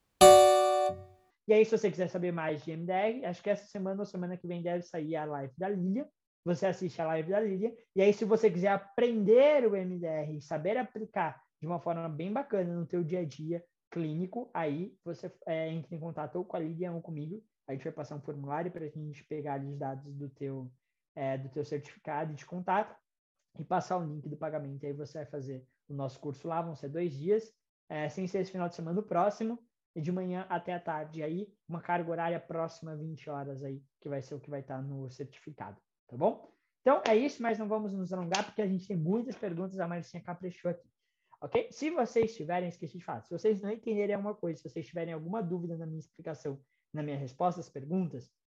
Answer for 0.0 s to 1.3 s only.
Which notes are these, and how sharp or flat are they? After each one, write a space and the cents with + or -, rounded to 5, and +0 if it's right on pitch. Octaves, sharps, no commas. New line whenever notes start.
F#4 +0 D5 +0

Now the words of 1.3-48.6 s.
E aí, se você quiser saber mais de MDR, acho que essa semana ou semana que vem deve sair a live da Lilia. Você assiste a live da Lilia. E aí, se você quiser aprender o MDR saber aplicar de uma forma bem bacana no teu dia a dia clínico, aí você é, entra em contato ou com a Lilia ou comigo. A gente vai passar um formulário para a gente pegar os dados do teu é, do teu certificado de contato e passar o link do pagamento. Aí você vai fazer o nosso curso lá, vão ser dois dias, é, sem ser esse final de semana próximo, e de manhã até a tarde. Aí, uma carga horária próxima a 20 horas aí, que vai ser o que vai estar no certificado, tá bom? Então, é isso, mas não vamos nos alongar, porque a gente tem muitas perguntas, a Marcinha caprichou aqui. Ok? Se vocês tiverem, esqueci de falar, se vocês não entenderem alguma coisa, se vocês tiverem alguma dúvida na minha explicação, na minha resposta às perguntas,